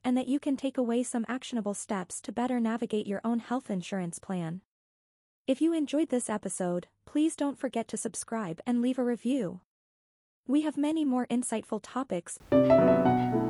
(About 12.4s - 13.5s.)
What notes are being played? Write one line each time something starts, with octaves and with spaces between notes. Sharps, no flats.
C3 D5
E5
F#3 B3
E5
B2 F#5
A3 E4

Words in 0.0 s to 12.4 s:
and that you can take away some actionable steps to better navigate your own health insurance plan. If you enjoyed this episode, please don't forget to subscribe and leave a review. We have many more insightful topics